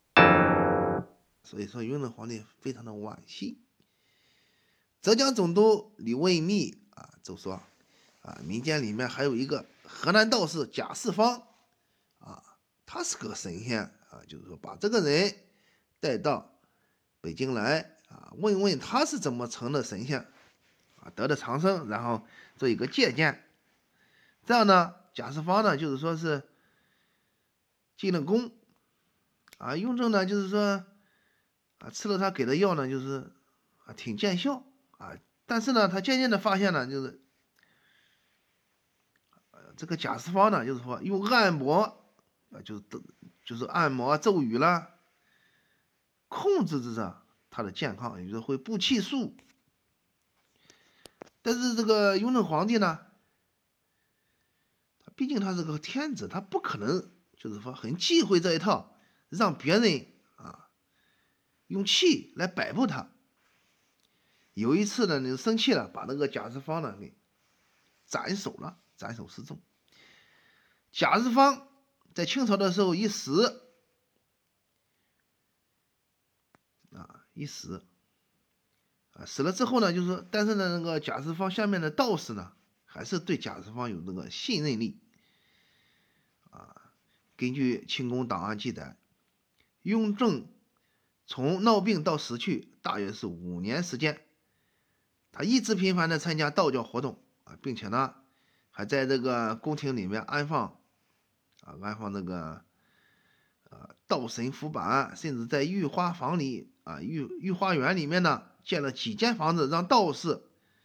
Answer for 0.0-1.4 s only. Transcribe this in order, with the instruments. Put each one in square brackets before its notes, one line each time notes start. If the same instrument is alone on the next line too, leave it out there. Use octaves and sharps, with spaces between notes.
[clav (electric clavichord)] G1 F2 E3 F#3 A#3 A5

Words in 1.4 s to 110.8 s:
所以说雍正皇帝非常的惋惜。浙江总督李卫密啊就说啊，民间里面还有一个河南道士贾世方啊，他是个神仙啊，就是说把这个人带到。北京来啊，问问他是怎么成的神仙啊，得的长生，然后做一个借鉴。这样呢，贾世芳呢，就是说是进了宫啊，雍正呢，就是说啊，吃了他给的药呢，就是啊，挺见效啊。但是呢，他渐渐的发现呢，就是这个贾世芳呢，就是说用按摩啊，就是就是按摩咒语啦。控制着他的健康，也就是会布气术。但是这个雍正皇帝呢，毕竟他是个天子，他不可能就是说很忌讳这一套，让别人啊用气来摆布他。有一次呢，就生气了，把那个贾世芳呢给斩首了，斩首示众。贾世芳在清朝的时候一死。一死，啊，死了之后呢，就是，但是呢，那个贾世芳下面的道士呢，还是对贾世芳有那个信任力，根据清宫档案记载，雍正从闹病到死去大约是五年时间，他一直频繁的参加道教活动啊，并且呢，还在这个宫廷里面安放，啊，安放那个，呃，道神符板，甚至在御花房里。啊，御御花园里面呢，建了几间房子，让道士